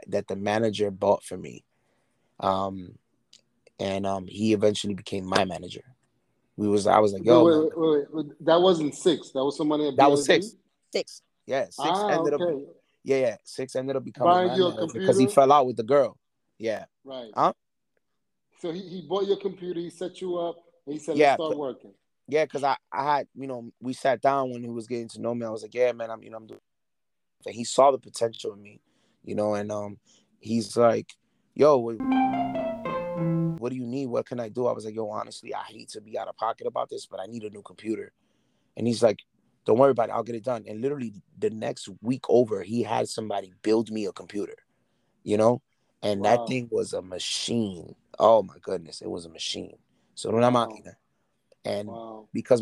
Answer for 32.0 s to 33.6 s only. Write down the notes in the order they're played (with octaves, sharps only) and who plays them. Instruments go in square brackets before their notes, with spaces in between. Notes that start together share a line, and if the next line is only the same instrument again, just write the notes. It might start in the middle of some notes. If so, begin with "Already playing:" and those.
Already playing: [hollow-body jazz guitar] C4
G5
C2
F5
A#2 E5
F3 C5
E3